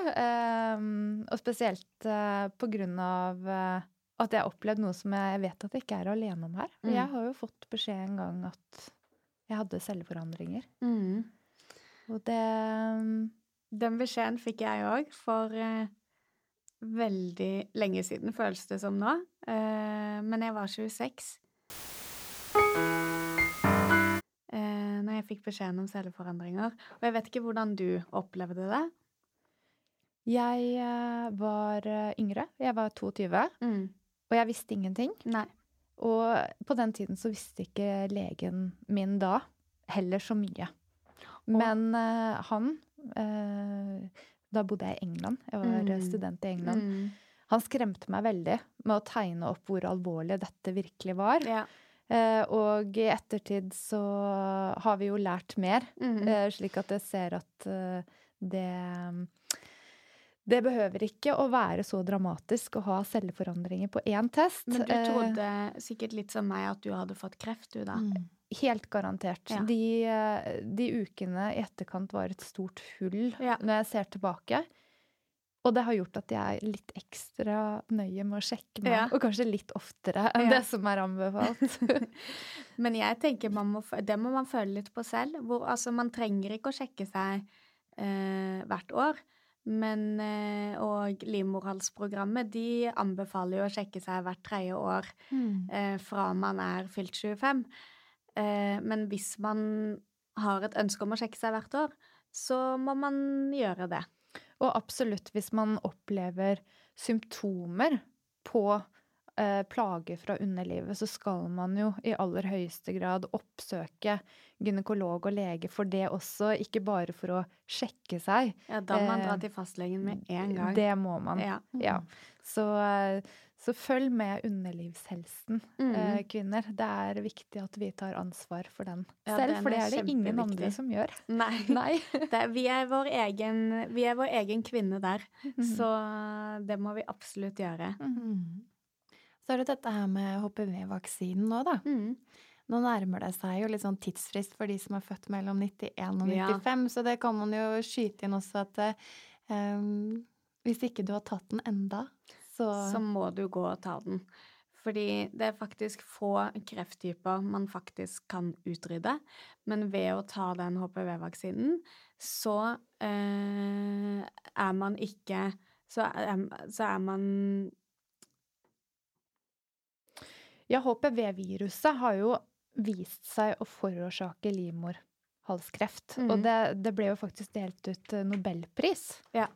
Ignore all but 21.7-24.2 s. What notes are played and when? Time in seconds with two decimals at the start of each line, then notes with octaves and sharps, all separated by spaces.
22.55 G#4 G#5 D#6 C#7
22.75 E3
23.38 C7
23.64 F1 G2
23.89 E4 F#6 C7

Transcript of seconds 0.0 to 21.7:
eh, Og spesielt eh, på grunn av eh, at jeg har opplevd noe som jeg vet at jeg ikke er alene om her. Mm. Jeg har jo fått beskjed en gang at jeg hadde celleforandringer. Mm. Og det Den beskjeden fikk jeg òg for eh, veldig lenge siden, føles det som nå. Eh, men jeg var 26